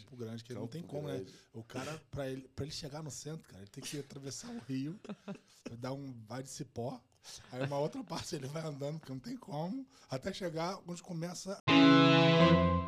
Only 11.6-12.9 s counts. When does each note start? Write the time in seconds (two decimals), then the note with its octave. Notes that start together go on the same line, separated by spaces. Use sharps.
11.68 C#3 E3 G#4 C6
12.39 F2 C5 C6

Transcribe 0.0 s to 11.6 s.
Campo Grande, que não Campo tem como, Grande. né? O cara, pra ele, pra ele chegar no centro, cara, ele tem que atravessar o rio, dar um vai de cipó, aí uma outra parte ele vai andando, porque não tem como, até chegar onde começa